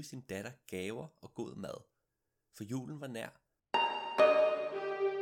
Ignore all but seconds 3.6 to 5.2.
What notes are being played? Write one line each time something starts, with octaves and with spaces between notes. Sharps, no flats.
A#5
D3 D#5
G4